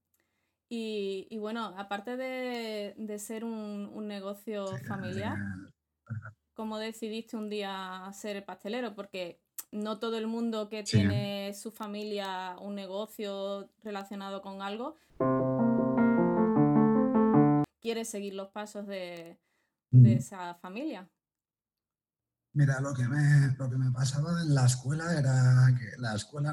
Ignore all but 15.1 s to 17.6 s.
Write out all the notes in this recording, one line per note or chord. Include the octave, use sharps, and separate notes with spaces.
C3
C3
A#3
C3
A#3
F3
A3
D3
A3
C4
A3
D3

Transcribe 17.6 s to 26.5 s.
quiere seguir los pasos de, de esa familia. Mira, lo que, me, lo que me pasaba en la escuela era que la escuela